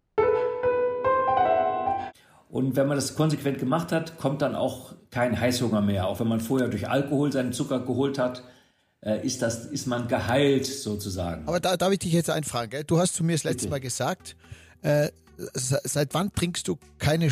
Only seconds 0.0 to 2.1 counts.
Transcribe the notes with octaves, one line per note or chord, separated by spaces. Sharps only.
A4
B4
B4
C5
G5
F#5
E5
G5